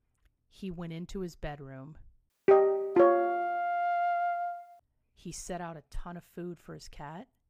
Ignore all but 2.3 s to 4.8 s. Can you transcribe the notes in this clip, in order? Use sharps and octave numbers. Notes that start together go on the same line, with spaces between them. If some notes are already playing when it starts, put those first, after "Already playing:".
G4 D#5
F4 C#5 F5